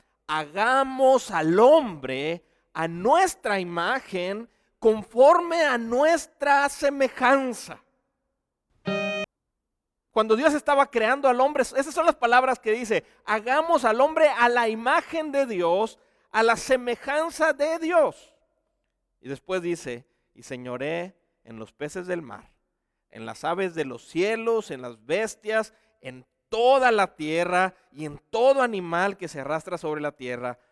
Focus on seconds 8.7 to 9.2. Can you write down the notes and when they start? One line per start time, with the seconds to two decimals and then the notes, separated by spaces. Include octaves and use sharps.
8.87 G3 D#5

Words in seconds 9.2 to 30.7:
Cuando Dios estaba creando al hombre, esas son las palabras que dice, hagamos al hombre a la imagen de Dios, a la semejanza de Dios. Y después dice, y señoré en los peces del mar, en las aves de los cielos, en las bestias, en toda la tierra y en todo animal que se arrastra sobre la tierra.